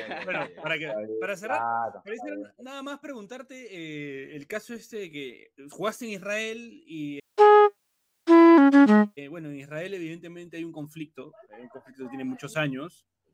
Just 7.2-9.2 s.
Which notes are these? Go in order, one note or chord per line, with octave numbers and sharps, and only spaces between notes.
G#4
E4
C#4
C#4
G#3